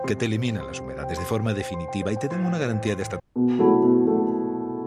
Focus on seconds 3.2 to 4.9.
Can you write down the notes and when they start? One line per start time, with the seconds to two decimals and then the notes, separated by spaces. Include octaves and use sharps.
3.36 B2
3.59 F#3 A3 E4
3.82 B2
4.05 F#3 A3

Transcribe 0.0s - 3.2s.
Que te elimina las humedades de forma definitiva y te dan una garantía de hasta